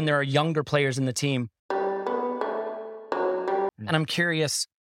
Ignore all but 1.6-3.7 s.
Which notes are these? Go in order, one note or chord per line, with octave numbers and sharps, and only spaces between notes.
G3
B3
A3
F#3
G3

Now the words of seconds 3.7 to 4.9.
Mm. And I'm curious